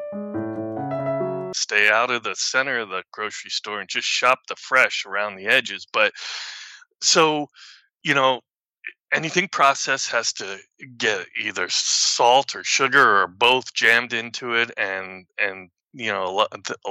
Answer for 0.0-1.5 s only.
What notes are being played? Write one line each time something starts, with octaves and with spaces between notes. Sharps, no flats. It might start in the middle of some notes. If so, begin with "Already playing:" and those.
Already playing: D5
G#3
A2
A2
C#3 F#5
E5
C#3
E5
F#3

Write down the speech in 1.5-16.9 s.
stay out of the center of the grocery store and just shop the fresh around the edges. But so, you know, anything processed has to get either salt or sugar or both jammed into it and and you know a lot,